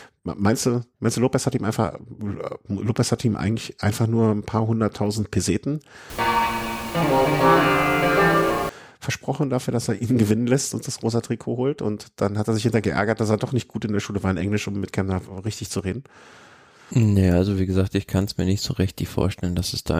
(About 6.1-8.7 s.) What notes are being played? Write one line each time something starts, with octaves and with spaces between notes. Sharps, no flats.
A2
E3
D3
C3
D3
C3 E3
D3 F3
D3 F3
E3 G3
A2
A#2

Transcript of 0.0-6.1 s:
meinst du, meinst du, Lopez hat ihm einfach, Lopez hat ihm eigentlich einfach nur ein paar hunderttausend Peseten